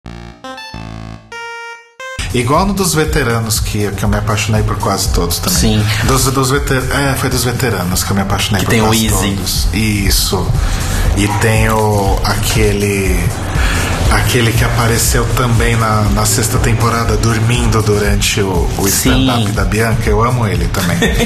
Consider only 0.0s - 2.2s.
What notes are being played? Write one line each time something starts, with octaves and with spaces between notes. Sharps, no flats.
A#1
C4
A5
A1
A#4
C5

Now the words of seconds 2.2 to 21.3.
Igual no dos veteranos, que, que eu me apaixonei por quase todos também. Sim. Dos, dos veter... É, foi dos veteranos que eu me apaixonei Que por tem o quase Easy. todos. Isso. E tem o aquele. Aquele que apareceu também na, na sexta temporada dormindo durante o, o stand-up da Bianca. Eu amo ele também.